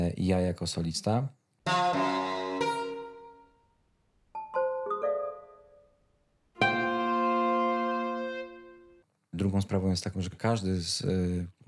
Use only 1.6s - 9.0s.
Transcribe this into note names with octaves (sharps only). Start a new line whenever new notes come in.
F3
F#2
A#4
A5
C5 A5 C6
G#4 D#6
A4 D5 E5 F5
A#3 F4 C5 G5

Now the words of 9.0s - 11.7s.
Drugą sprawą jest taką, że każdy z